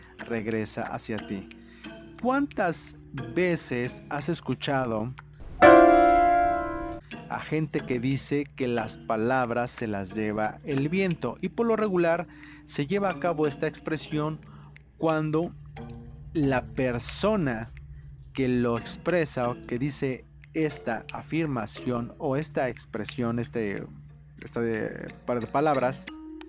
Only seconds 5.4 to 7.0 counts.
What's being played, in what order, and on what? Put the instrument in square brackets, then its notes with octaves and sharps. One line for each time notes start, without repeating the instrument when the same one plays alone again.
[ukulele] D4 D5 F#5 [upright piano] E4 F4 C5 [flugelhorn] F5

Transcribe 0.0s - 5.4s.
regresa hacia ti. ¿Cuántas veces has escuchado